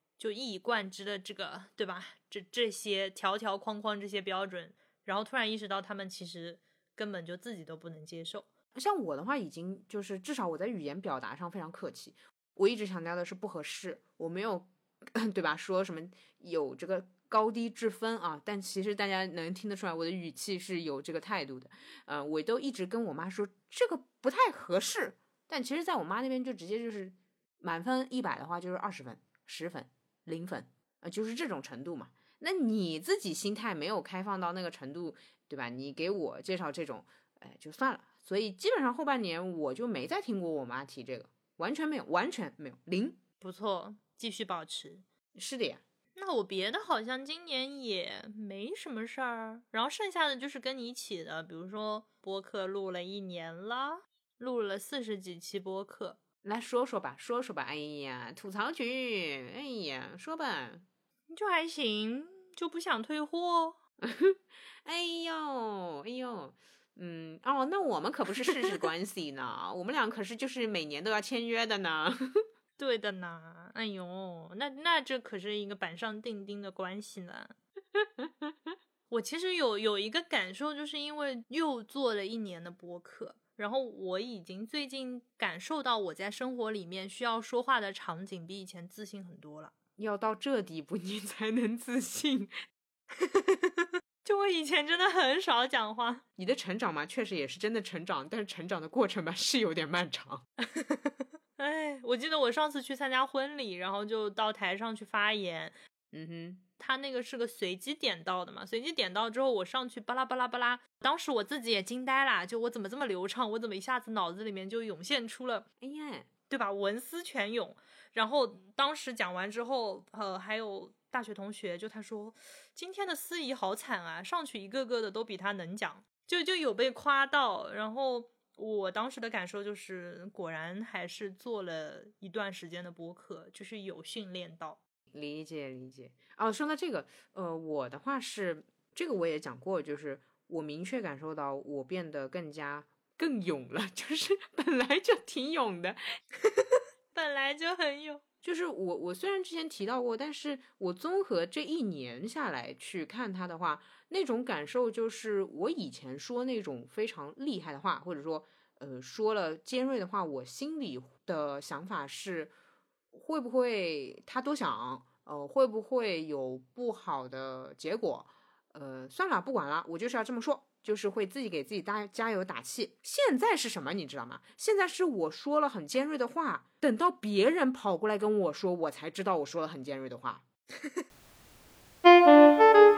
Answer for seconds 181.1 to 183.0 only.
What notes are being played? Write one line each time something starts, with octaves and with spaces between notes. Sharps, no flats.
F4
D4
A4
G#4